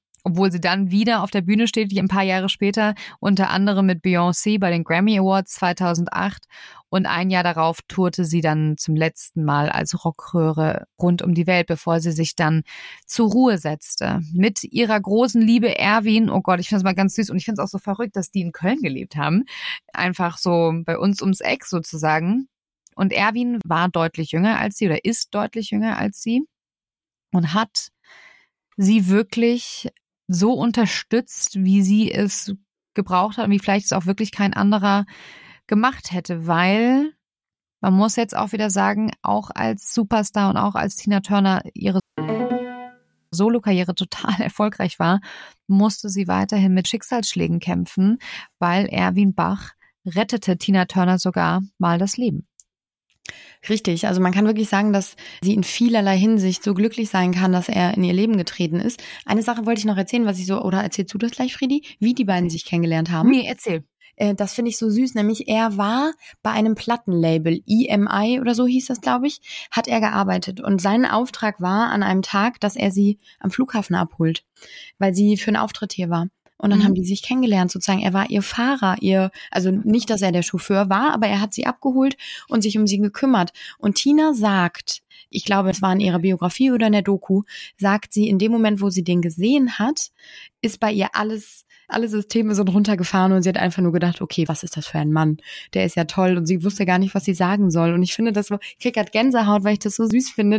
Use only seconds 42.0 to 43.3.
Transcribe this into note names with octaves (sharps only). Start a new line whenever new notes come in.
D#3
A3
B3
B3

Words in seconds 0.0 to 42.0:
obwohl sie dann wieder auf der Bühne steht, wie ein paar Jahre später, unter anderem mit Beyoncé bei den Grammy Awards 2008 und ein Jahr darauf tourte sie dann zum letzten Mal als Rockröhre rund um die Welt, bevor sie sich dann zur Ruhe setzte. Mit ihrer großen Liebe Erwin, oh Gott, ich finde es mal ganz süß und ich finde es auch so verrückt, dass die in Köln gelebt haben. Einfach so bei uns ums Eck sozusagen. Und Erwin war deutlich jünger als sie oder ist deutlich jünger als sie und hat sie wirklich so unterstützt, wie sie es gebraucht hat und wie vielleicht es auch wirklich kein anderer gemacht hätte, weil man muss jetzt auch wieder sagen, auch als Superstar und auch als Tina Turner ihre